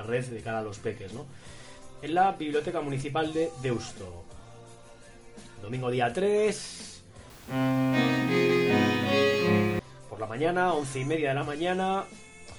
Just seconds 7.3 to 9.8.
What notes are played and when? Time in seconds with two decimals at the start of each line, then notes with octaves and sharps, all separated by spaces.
7.49 C3
7.93 A#3 B3 D#4
8.25 F3 G#4
8.67 G#2 B3 D#4
9.06 C#4 G#4
9.42 G#2 F3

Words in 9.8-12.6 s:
por la mañana, 11 y media de la mañana,